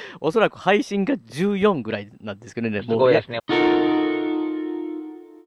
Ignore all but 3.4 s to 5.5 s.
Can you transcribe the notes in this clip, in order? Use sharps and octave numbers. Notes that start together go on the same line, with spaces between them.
D#4 F4 F#4 A4 A#4